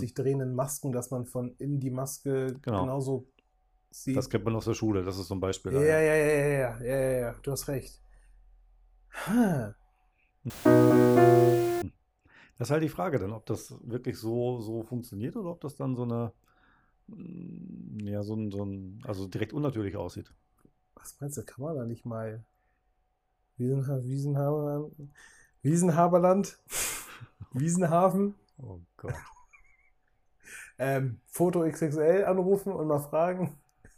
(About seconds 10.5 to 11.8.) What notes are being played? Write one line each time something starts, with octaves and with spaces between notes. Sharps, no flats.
B2 D#4
B2
B2 F4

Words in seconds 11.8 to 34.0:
Das ist halt die Frage dann, ob das wirklich so, so funktioniert oder ob das dann so eine, mm, ja, so ein, so ein, also direkt unnatürlich aussieht. Was meinst du, kann man da nicht mal Wiesenha Wiesenhaberland? Wiesenhaberland? Wiesenhafen? Oh Gott. ähm, Foto XXL anrufen und mal fragen,